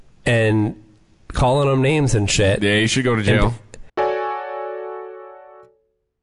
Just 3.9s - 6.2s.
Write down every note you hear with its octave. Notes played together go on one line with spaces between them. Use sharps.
F#4 A4 C#5 D5 G#5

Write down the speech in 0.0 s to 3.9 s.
and calling them names and shit Yeah, you should go to jail.